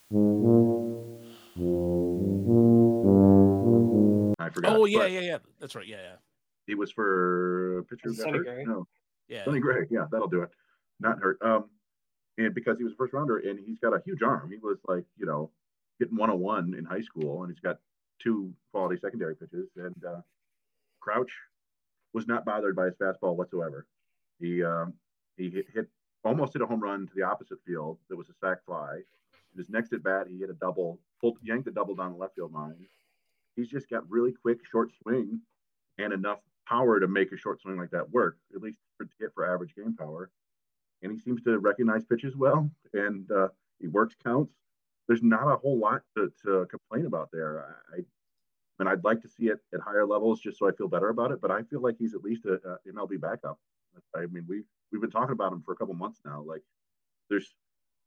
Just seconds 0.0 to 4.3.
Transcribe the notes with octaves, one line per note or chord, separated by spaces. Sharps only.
G#2
A#2
F2
G2
A#2
G2
A#2
G#2